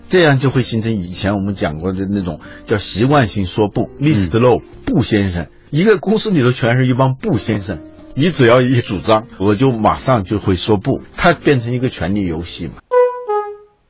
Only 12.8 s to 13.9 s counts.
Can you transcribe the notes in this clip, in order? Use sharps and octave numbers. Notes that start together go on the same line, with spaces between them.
B4
G#4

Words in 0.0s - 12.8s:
这样就会形成以前我们讲过的那种叫习惯性说不，Mr. Low，不先生。一个公司里头全是一帮不先生，你只要一主张，我就马上就会说不，它变成一个权力游戏嘛。